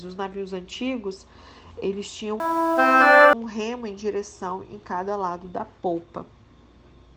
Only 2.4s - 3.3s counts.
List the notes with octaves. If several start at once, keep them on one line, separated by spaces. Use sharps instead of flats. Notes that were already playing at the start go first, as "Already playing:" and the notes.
Already playing: E4
C4 C5
D4 D5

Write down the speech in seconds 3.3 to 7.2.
um remo em direção em cada lado da polpa.